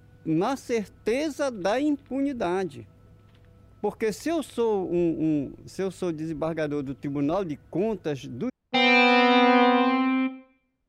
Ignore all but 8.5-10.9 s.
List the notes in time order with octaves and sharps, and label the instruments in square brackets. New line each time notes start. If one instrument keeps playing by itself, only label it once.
[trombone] B3 [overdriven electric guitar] C4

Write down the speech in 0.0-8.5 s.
na certeza da impunidade. Porque se eu sou um, um, se eu sou desembargador do Tribunal de Contas do